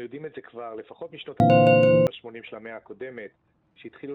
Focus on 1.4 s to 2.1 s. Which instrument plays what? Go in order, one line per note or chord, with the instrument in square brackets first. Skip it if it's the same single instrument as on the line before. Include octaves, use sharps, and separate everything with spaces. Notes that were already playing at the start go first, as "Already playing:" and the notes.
Already playing: [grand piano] A#2 D3 E3 C4 [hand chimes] F5
[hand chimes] C5
C5
C5
[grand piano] E3